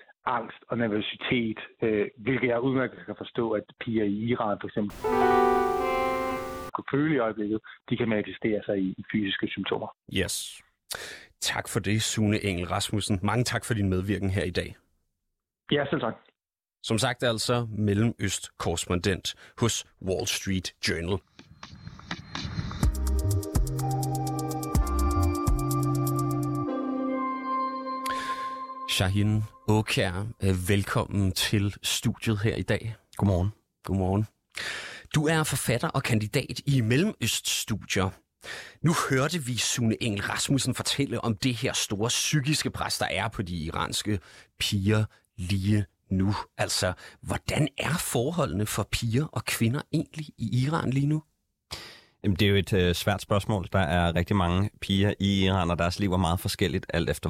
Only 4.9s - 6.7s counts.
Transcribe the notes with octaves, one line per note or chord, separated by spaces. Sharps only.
B3 A4
G4
F#4
G4
C4